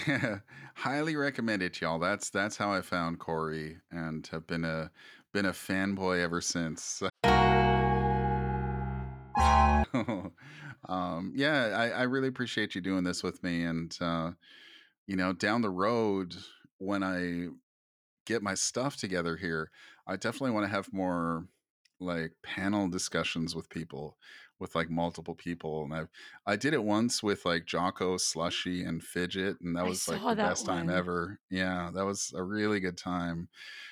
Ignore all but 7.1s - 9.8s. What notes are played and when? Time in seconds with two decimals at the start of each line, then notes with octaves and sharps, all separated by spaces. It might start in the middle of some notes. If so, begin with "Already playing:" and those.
7.24 C2 A#3 F#4 G#5 A5
9.35 D2 A3 G5 G#5 A#5 C6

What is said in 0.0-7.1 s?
Highly recommend it, y'all. That's that's how I found Corey and have been a been a fanboy ever since.